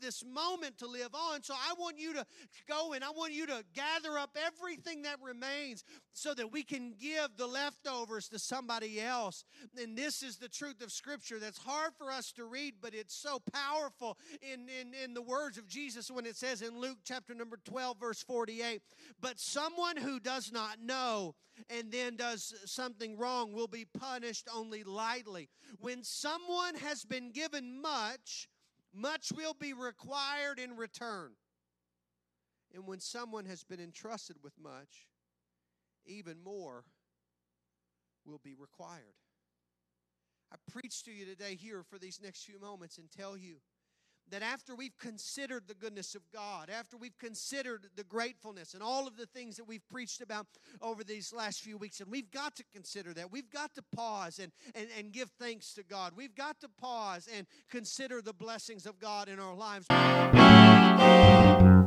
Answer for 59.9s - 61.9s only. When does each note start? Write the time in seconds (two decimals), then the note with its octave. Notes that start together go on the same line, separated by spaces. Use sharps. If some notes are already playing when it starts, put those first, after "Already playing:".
Already playing: C3 F3 A#3 D4
60.33 B2 F#3 A3 C#4 E4 G4
60.49 A2
60.96 F#3 A#3 D#4 G4 C5
61.23 G2
61.28 G#2
61.39 G#2
61.44 G2
61.60 F#2